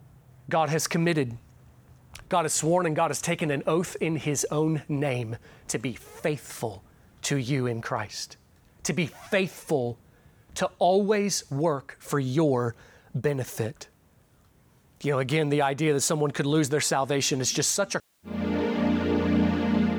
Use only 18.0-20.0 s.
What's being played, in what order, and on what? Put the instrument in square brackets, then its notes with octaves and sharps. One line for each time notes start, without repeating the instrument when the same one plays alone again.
[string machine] F2 G#3 A#3 D4